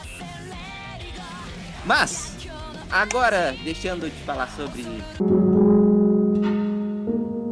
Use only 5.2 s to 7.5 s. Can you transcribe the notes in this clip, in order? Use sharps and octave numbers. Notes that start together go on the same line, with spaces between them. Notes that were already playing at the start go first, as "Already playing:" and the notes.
Already playing: F#3 G#3
F#3
G#3
A#3